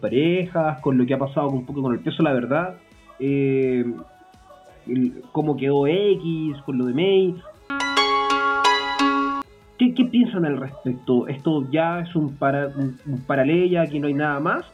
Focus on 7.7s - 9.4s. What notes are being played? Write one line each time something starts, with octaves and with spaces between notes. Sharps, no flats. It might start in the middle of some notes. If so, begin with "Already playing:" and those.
Already playing: C#4
B5
G#4 C#6
C#4
G#4 B5
C#4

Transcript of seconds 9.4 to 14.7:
¿Qué, qué piensan al respecto? ¿Esto ya es un, para, un, un paralelo, que no hay nada más?